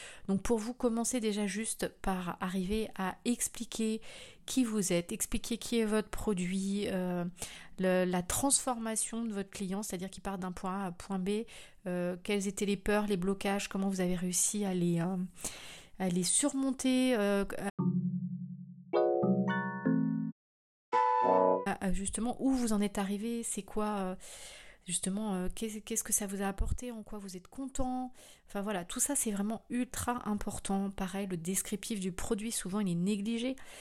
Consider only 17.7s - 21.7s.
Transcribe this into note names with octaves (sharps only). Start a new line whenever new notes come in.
C#3 F3 F#3
F4 G#4 B4 C#5 D#5 F#5
C3 F#3 G3
A#5 C#6 F#6 A6
E3 A3 C4
B4 A5
F#2 B2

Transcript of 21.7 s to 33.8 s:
justement où vous en êtes arrivé, c'est quoi euh, justement euh, qu'est-ce que ça vous a apporté, en quoi vous êtes content. Enfin voilà, tout ça c'est vraiment ultra important. Pareil, le descriptif du produit souvent il est négligé.